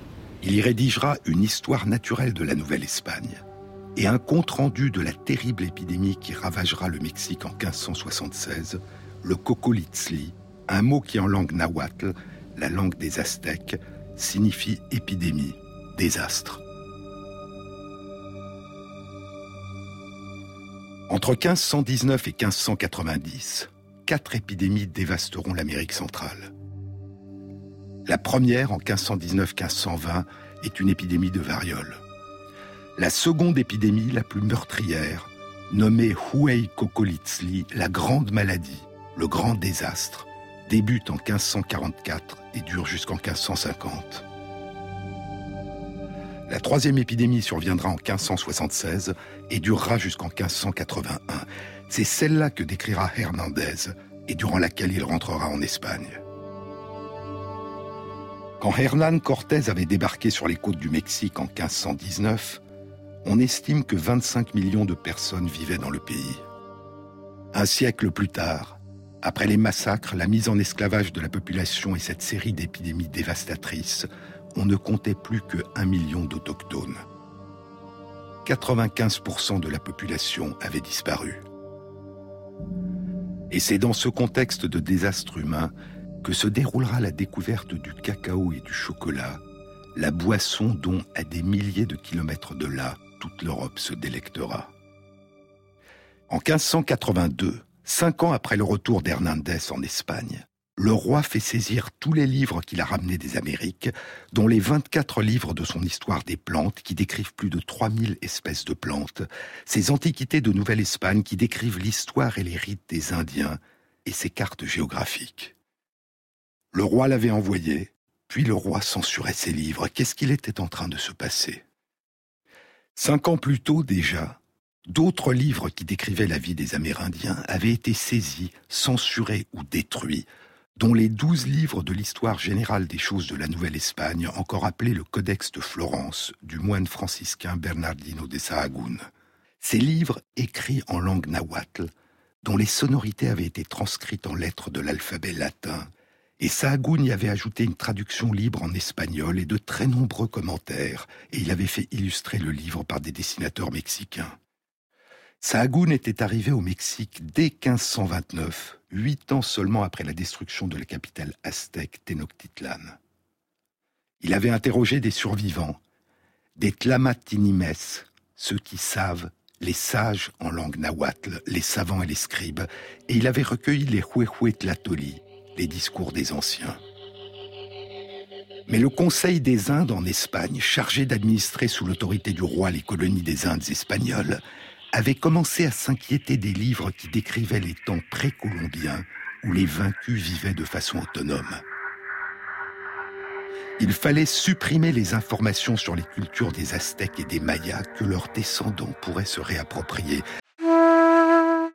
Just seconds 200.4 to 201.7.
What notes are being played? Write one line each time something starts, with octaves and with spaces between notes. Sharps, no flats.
E4